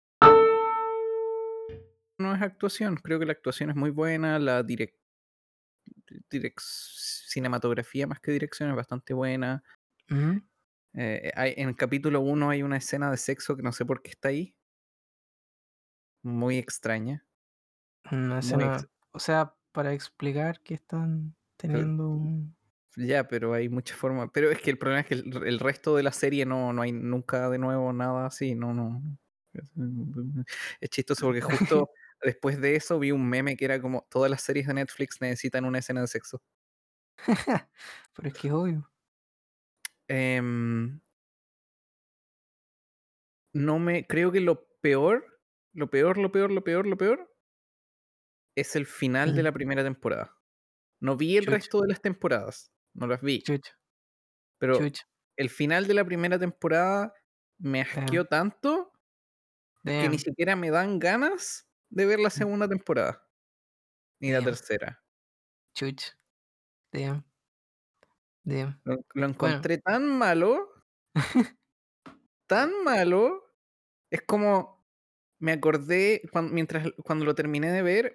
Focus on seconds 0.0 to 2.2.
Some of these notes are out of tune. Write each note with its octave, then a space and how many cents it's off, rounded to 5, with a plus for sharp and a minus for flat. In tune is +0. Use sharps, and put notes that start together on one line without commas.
A4 +30 E6 +0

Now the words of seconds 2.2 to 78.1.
no es actuación. Creo que la actuación es muy buena, la direc direc- cinematografía más que dirección es bastante buena. Ujú. Eh, hay, en el capítulo 1 hay una escena de sexo que no sé por qué está ahí. Muy extraña. Una Muy escena. ex- O sea, para explicar que están teniendo un. Ya, pero hay muchas formas. Pero es que el problema es que el, el resto de la serie no, no hay nunca de nuevo nada así. No, no. Es, es chistoso porque justo después de eso vi un meme que era como todas las series de Netflix necesitan una escena de sexo. Pero es que es obvio. Em, no me. Creo que lo peor, lo peor, lo peor, lo peor, lo peor es el final de Mm. la primera temporada. No vi el Chucha. resto de las temporadas. No las vi. Chucha, Pero chucha. el final de la primera temporada me asqueó tanto que ni siquiera me dan ganas de ver la segunda temporada. Ni la tercera. Chucha. Damn. Damn. Lo, lo encontré tan malo. tan malo. Es como. Me acordé. Cuando, mientras, cuando lo terminé de ver,